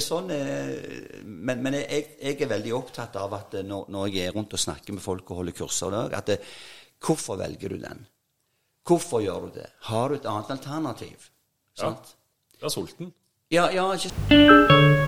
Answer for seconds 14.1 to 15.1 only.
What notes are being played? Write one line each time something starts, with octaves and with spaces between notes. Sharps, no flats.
G1
D4
G#4 E6 G6
D3 C#5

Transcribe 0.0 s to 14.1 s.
sånn eh, Men, men jeg, jeg er veldig opptatt av at eh, når, når jeg er rundt og snakker med folk og holder kurser, der, at det, hvorfor velger du den? Hvorfor gjør du det? Har du et annet alternativ? Ja. Sant? Du er sulten. Ja, ja, ikke